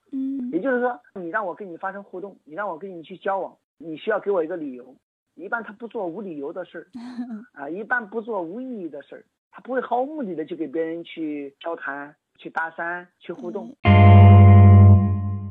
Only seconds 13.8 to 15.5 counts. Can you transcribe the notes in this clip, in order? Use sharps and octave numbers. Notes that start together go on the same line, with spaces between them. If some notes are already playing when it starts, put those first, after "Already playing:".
G2 G#3 F4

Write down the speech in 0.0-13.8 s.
嗯，也就是说，你让我跟你发生互动，你让我跟你去交往，你需要给我一个理由。一般他不做无理由的事儿，啊，一般不做无意义的事儿，他不会毫无目的的去给别人去交谈、去搭讪、去互动。